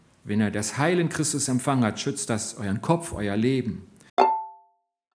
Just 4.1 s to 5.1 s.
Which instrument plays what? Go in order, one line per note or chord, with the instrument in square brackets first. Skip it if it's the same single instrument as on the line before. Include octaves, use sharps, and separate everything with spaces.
[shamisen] F5 G#5 A5